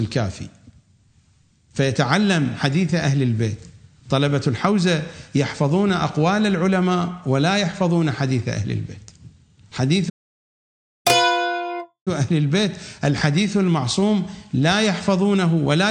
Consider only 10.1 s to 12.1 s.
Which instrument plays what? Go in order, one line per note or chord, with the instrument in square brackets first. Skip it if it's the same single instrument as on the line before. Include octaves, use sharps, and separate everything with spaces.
[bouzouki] F4 B4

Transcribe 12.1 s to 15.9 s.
أهل البيت الحديث المعصوم لا يحفظونه ولا